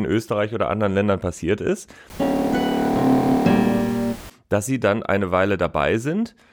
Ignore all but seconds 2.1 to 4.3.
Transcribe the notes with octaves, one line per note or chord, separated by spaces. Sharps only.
D1 C#4
B4 F#5
C3
A#2 G3 A#3